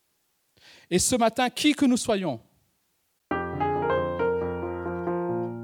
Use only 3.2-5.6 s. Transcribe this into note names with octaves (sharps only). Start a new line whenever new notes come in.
F2 G4
D3
G#4
F2
A#4
C5
F2
F2 A#4
F2
F3
F3
F3
A#2